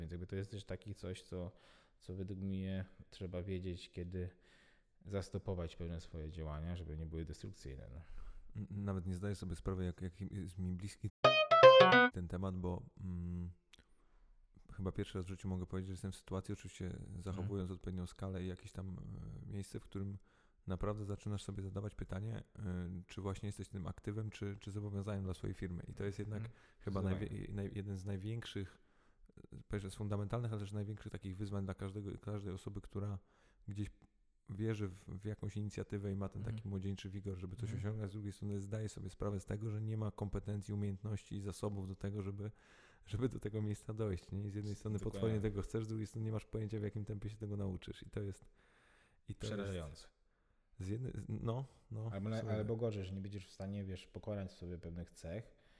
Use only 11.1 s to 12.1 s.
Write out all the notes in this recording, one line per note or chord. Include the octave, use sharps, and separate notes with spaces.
D#5
E5
C5
F#3
B3